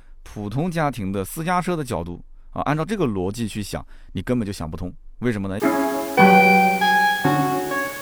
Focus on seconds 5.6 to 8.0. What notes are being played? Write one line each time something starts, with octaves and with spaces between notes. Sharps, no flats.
C#4 E4 G#4
F#3 G3 B4 G5
G#5
D3 C#4 F#4
C#5